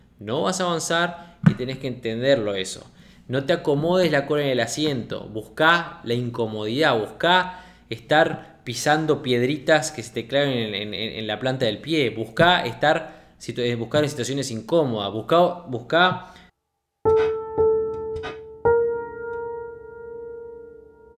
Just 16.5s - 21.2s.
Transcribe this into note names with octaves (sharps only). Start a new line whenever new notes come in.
A4
A4
A#4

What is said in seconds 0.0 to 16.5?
no vas a avanzar y tenés que entenderlo eso. No te acomodes la cola en el asiento, busca la incomodidad, busca estar pisando piedritas que se te claven en, la planta del pie, busca estar buscar en situaciones incómodas, busca, busca